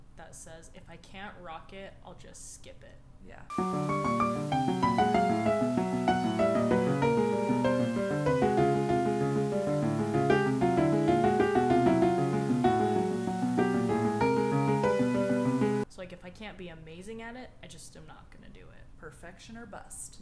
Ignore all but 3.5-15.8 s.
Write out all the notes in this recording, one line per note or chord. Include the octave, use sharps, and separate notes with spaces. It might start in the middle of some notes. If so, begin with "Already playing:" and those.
Already playing: D6
F#3
D3
G3 C#6
A#2 C#6
G3 D6
D3
C3 G5
F#3
A#2 B5
G#3 F#5
F#3 F5
A2
G#3 E5
B2
F#3
B2
F#3 F#5
A2
G3 E5
A#2 D#5
F#3 B4
C#3
A#2 A#4
G#3
G3
B2
G3 C5
A#2
G3
D3
C3 B4
G#3 F#4
C#3 F4
G#3
C3 F4
G#3
C#3
G#3
G3
D3
A2
G#3
C#3 F4
G#3 G4
C3
F#3 F4
D3 E4
G#3
A#2 F4
G#3 F#4
G#3 G4
B2 F#4
C3 F4
F#3 E4
F#3 F4
C#3
G#3
B2
A2 F#4
G#3
F#3
A#2
F#3
B2
F#3 G4
A#2
A2 G#4
G#3
C3 A#4
G#3
C#3
G#3
G3 B4
B2
G3
B2
C3
G#3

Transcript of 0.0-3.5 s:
that says, "If I can't rock it, I'll just skip it." Yeah.